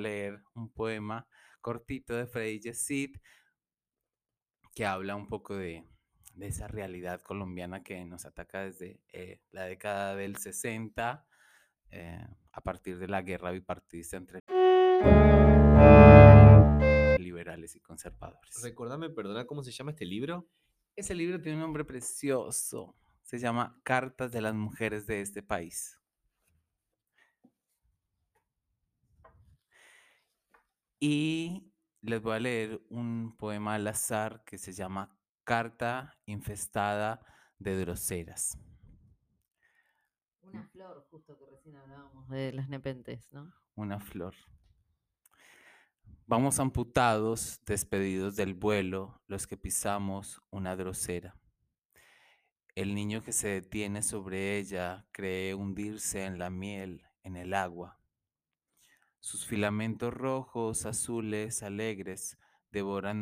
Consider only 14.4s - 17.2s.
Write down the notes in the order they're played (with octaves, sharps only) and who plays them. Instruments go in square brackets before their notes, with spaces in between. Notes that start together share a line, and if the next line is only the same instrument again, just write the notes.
[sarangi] F#4
[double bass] D2 [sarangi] G#3
[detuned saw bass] G#2 [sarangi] D3
[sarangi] C5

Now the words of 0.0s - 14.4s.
leer un poema cortito de Freddy Yesid que habla un poco de, de esa realidad colombiana que nos ataca desde eh, la década del 60 eh, a partir de la guerra bipartidista entre